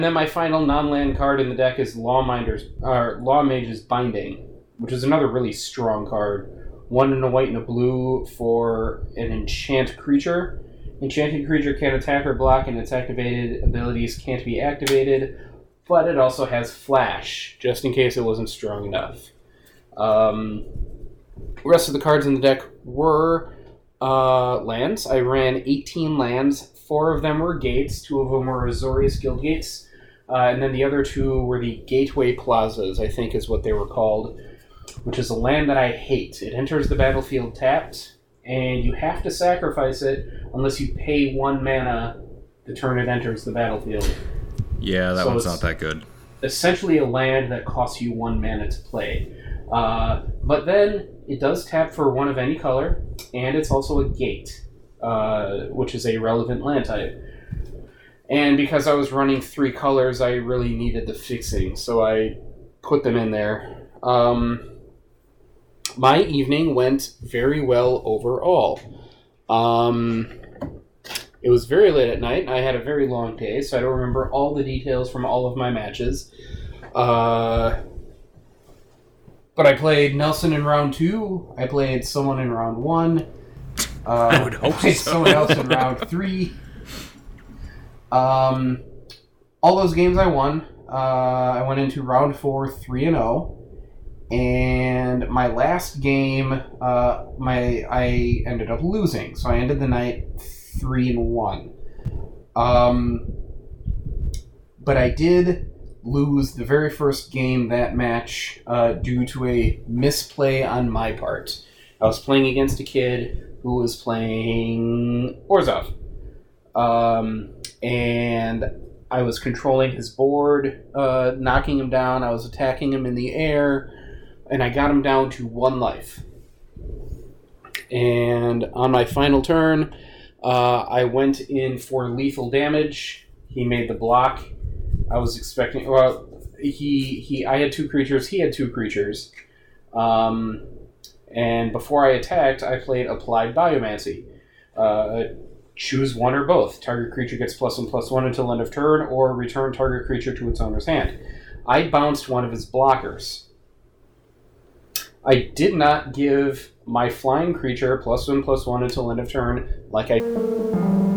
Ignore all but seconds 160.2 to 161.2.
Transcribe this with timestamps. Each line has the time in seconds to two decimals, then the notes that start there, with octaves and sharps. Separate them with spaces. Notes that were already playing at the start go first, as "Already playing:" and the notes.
Already playing: A#3
160.35 A3
160.59 A3
160.73 F3
160.82 G3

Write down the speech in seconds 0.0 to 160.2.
then my final non-land card in the deck is Lawminder's or Law Mage's Binding, which is another really strong card. One in a white and a blue for an enchant creature. Enchanted creature can attack or block, and its activated abilities can't be activated. But it also has flash, just in case it wasn't strong enough. Um, the rest of the cards in the deck were uh, lands. I ran 18 lands. Four of them were gates. Two of them were Azorius Guild gates. Uh, and then the other two were the Gateway Plazas, I think is what they were called, which is a land that I hate. It enters the battlefield tapped, and you have to sacrifice it unless you pay one mana the turn it enters the battlefield. Yeah, that So one's not that good. Essentially, a land that costs you one mana to play. Uh, but then it does tap for one of any color, and it's also a gate, uh, which is a relevant land type. And because I was running three colors, I really needed the fixing, so I put them in there. Um, my evening went very well overall. Um, it was very late at night, and I had a very long day, so I don't remember all the details from all of my matches. Uh, but I played Nelson in round two. I played someone in round one. Uh, I would hope played so. someone else in round three. Um, all those games I won. Uh, I went into round four, three and zero. And my last game, uh, my I ended up losing, so I ended the night three and one. Um, but I did lose the very first game that match uh, due to a misplay on my part. I was playing against a kid who was playing Orzhov. Um, and I was controlling his board, uh, knocking him down. I was attacking him in the air, and I got him down to one life. And on my final turn, uh, I went in for lethal damage. He made the block. I was expecting. Well, he he. I had two creatures. He had two creatures. Um, and before I attacked, I played applied biomancy. Uh, choose one or both. Target creature gets plus one plus one until end of turn, or return target creature to its owner's hand. I bounced one of his blockers. I did not give my flying creature plus one plus one until end of turn like I